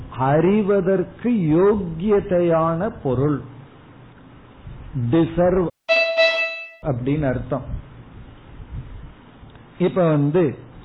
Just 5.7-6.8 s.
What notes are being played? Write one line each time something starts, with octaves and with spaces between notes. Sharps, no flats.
E5
E5